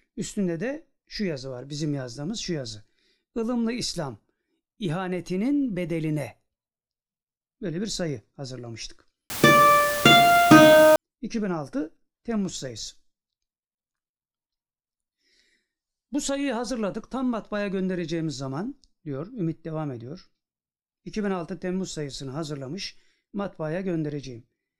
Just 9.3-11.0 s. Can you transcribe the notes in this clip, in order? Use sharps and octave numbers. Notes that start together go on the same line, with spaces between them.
D5
F5
D#4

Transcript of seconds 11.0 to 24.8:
2006 Temmuz sayısı. Bu sayıyı hazırladık. Tam matbaaya göndereceğimiz zaman diyor. Ümit devam ediyor. 2006 Temmuz sayısını hazırlamış. Matbaaya göndereceğim.